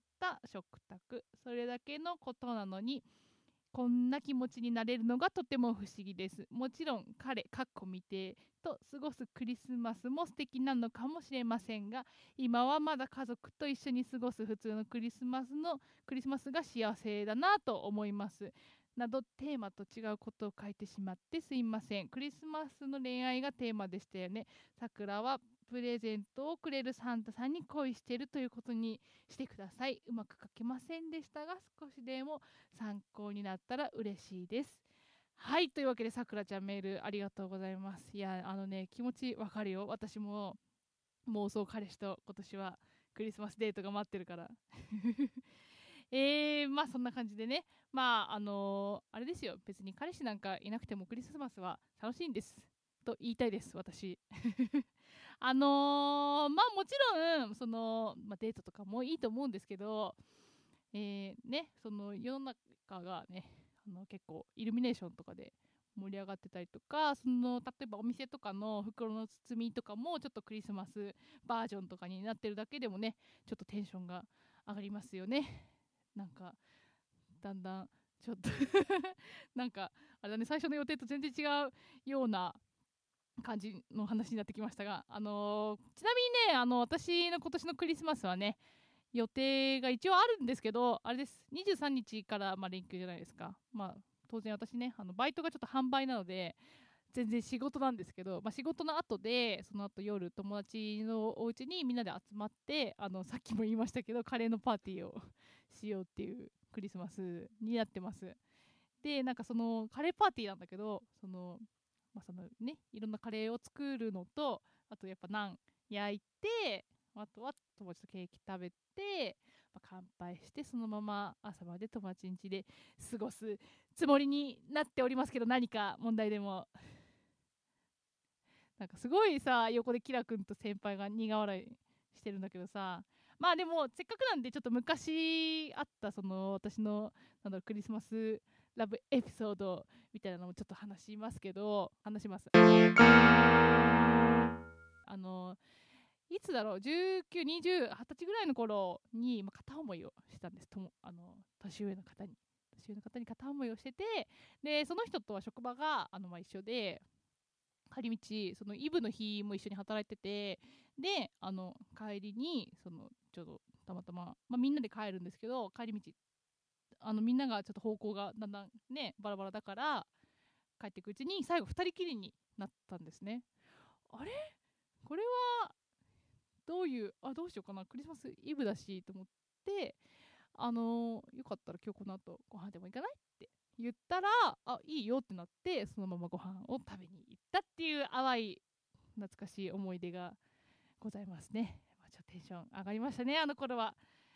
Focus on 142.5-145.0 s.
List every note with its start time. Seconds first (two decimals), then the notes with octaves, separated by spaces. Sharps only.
142.54 F3 A3
142.96 E2 A#3 F6 C#7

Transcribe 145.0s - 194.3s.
あの いつだろう？192020歳ぐらいの頃に、まあ、片思いをしたんです。ともあの年上の方に。年上の方に片思いをしててでその人とは職場があの、まあ、一緒で帰り道そのイブの日も一緒に働いててであの帰りにそのちょうどたまたま、まあ、みんなで帰るんですけど帰り道あのみんながちょっと方向がだんだんねバラバラだから 帰っていくうちに最後2人きりになったんですね。あれ？これはどういう？あどうしようかな。クリスマスイブだしと思ってあのよかったら今日この後ご飯でも行かないって言ったらあいいよってなってそのままご飯を食べに行ったっていう淡い懐かしい思い出がございますね、まあ、ちょっとテンション上がりましたねあの頃は。